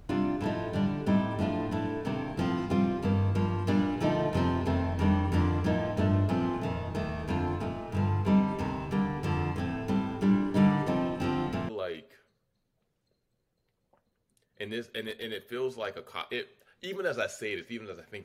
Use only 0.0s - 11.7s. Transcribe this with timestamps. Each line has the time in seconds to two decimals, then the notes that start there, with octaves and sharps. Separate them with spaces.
0.09 C3 G3 D4 F4
0.41 A2 F3 A3 D#4
0.73 D3 G3 D4
1.06 A2 G3 C4 D#4
1.39 A2 F3 A3 D4 F4
1.71 A2 A3 D4
2.05 C3 D#3 A#3 D4
2.37 A2 F3 C4 F4
2.70 C3 G3 C4 F4
3.02 G2 D#3 A#3
3.35 G2 F3 A#3
3.67 A#2 G3 A#3 D4
4.00 D3 F3 A3 D#4
4.33 F2 C3 F3 C4
4.66 F2 D#3 A3 C4
4.99 F2 D#3 G3 A#3 D4
5.32 F2 D3 F3 A#3 D4
5.64 A2 F3 A#3 D#4
5.97 G2 F3 A3 D4
6.29 A#2 F3 C4
6.61 F2 D#3 A3
6.95 D#2 D#3 A3
7.28 F2 D3 F3 C4 F4
7.60 A#2 A3 D#4
7.92 G2 D3 F3
8.25 D3 G3 C4 D#4
8.59 D2 C3 D#3
8.91 D3 G3 A#3
9.23 F2 D3 F3
9.56 A2 A3 C4
9.88 A2 G3 C4
10.21 A#2 G3 D4
10.54 D3 G3 A#3 D#4
10.86 C3 F3 C4 D#4
11.20 D3 F3 C4
11.53 A#2 A3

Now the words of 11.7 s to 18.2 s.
like and this and it, and it feels like a cop it even as I say this even as I think